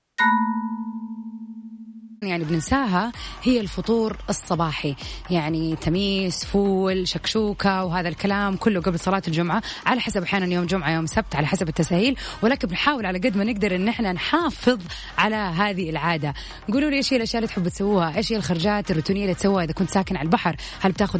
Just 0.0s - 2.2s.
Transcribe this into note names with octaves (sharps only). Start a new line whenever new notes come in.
A3 A#3 B5 F#6 A#6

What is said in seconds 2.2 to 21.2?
يعني بننساها هي الفطور الصباحي. يعني تميس فول شكشوكة وهذا الكلام كله قبل صلاة الجمعة. على حسب أحيانا يوم جمعة يوم سبت على حسب التساهيل. ولكن بنحاول على قد ما نقدر إن إحنا نحافظ على هذه العادة. قولوا لي إيش هي الأشياء اللي تحبوا تسووها؟ إيش هي الخرجات الروتينية اللي تسووها إذا كنت ساكن على البحر؟ هل بتاخذ